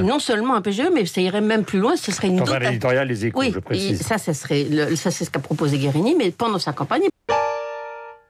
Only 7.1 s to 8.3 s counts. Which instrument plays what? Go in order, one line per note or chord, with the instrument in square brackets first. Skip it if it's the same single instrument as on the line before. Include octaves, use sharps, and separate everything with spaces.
[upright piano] A#4 D5 G#5 A5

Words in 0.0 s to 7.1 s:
Non seulement un PGE, mais ça irait même plus loin. Ce serait une dotation. un éditorial les Échos, oui, je précise. Ça, ça serait le, ça c'est ce qu'a proposé Guérini, mais pendant sa campagne, il